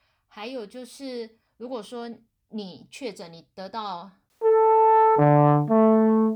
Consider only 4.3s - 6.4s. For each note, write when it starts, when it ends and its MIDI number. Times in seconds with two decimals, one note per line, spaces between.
4.43 5.13 69
5.18 5.62 50
5.70 6.29 57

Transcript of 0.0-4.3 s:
还有就是，如果说你确诊，你得到